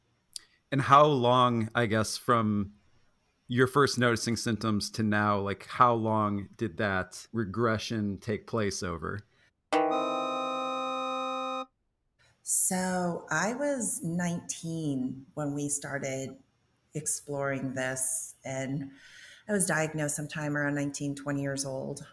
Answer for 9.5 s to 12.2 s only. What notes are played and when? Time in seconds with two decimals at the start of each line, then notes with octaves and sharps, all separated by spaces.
9.73 D#3 E3
9.91 C4 D#6